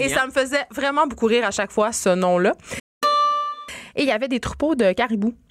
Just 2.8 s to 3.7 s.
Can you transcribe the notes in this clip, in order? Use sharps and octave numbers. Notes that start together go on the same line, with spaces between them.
D5